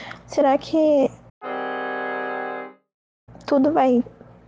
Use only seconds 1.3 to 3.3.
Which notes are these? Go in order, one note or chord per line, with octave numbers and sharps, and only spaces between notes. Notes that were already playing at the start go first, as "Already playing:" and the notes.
D#3 G3 C4 G#4 F#5